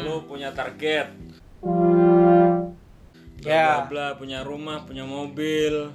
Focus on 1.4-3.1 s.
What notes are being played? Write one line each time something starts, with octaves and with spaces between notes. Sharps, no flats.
F3 G3 F4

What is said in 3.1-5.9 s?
bla Hmm. Ya. bla bla, punya rumah, punya mobil,